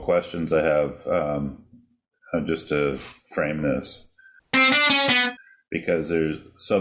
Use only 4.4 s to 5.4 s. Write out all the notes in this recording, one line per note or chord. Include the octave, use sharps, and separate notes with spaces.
C4
D4
C#4
B3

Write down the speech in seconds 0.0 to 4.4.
questions I have um, uh, just to frame this,